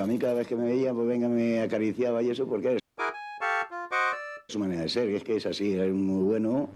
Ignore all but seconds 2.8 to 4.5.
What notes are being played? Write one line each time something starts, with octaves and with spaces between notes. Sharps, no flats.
E4 F#4 G#4 A#4 G#5 D6
G#5
G4 A4 F5 A5 C#6
F4
F#4 C5 D#5 C#6 D6
D5 E6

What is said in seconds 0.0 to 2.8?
A mí cada vez que me veía, pues venga, me acariciaba y eso porque era